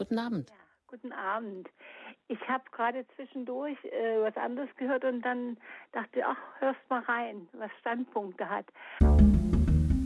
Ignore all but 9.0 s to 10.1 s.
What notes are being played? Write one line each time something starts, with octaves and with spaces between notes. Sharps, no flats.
D2
G#3
F3
D#2
D#2
C4